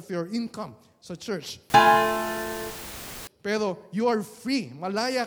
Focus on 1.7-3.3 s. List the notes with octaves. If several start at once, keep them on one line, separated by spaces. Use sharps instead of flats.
A3 F4 G#5